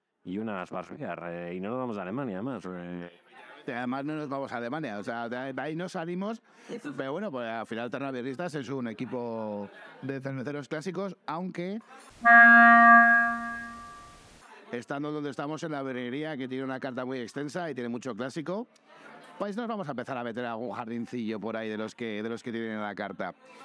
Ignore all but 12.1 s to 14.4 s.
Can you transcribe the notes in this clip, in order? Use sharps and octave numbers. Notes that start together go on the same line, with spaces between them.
A#3